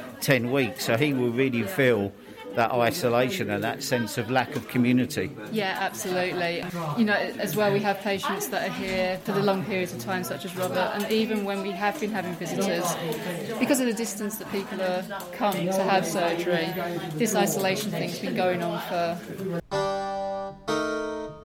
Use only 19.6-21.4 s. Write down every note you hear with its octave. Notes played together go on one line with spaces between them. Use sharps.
G3 D4
A3 D#4 A#4